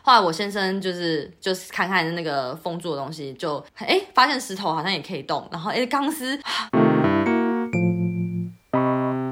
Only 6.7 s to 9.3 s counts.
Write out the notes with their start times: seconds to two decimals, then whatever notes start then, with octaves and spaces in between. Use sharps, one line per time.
6.73 C3 D#3 A3 F4 C#6
7.04 G2 E4
7.26 A#3 F#4 C#7
7.73 A2 F3 D7
8.74 C3 D#5 B5 C#6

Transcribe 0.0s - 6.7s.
后来我先生就是就是看看那个封住的东西，就哎发现石头好像也可以动，然后哎钢丝